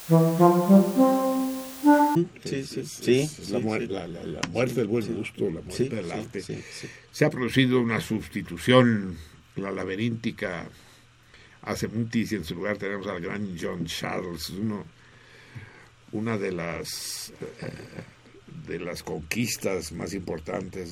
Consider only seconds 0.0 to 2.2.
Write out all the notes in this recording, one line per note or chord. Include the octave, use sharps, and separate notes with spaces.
E3
F3
G3
C4
D4